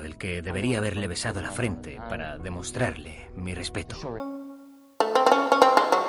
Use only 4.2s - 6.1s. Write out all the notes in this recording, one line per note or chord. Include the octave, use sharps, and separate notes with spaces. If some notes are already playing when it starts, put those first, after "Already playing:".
Already playing: C#4
A3
C4
C4
C#4
C#4
C4
G#3
F#3